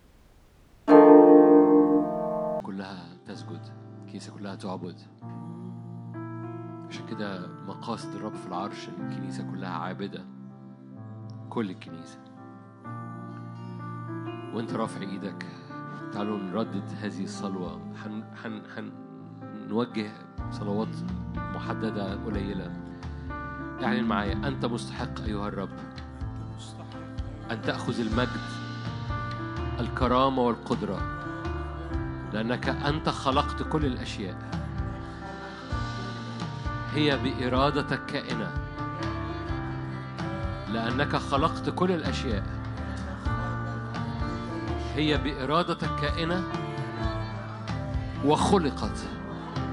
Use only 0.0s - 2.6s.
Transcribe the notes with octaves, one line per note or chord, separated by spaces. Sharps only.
D#3 F3 A3 D4 A#4